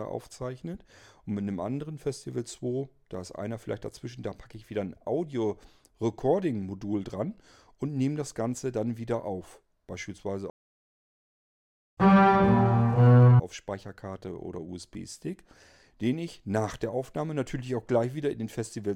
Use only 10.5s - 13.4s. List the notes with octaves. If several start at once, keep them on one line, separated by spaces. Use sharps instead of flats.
G3
A#2
B2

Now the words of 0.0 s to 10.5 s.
aufzeichnet. Und mit einem anderen Festival 2, da ist einer vielleicht dazwischen, da packe ich wieder ein Audio-Recording-Modul dran und nehme das Ganze dann wieder auf. Beispielsweise